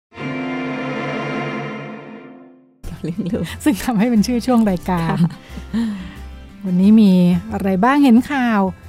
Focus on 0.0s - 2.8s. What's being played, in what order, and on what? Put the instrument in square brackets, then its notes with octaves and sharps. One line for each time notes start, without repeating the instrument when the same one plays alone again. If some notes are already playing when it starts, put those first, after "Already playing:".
[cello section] D3 E3 A3 C4 F4 A#4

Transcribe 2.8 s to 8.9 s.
เรื่องลูกซึ่งทำให้เป็นชื่อช่วงรายการวันนี้มีอะไรบ้างเห็นข่าว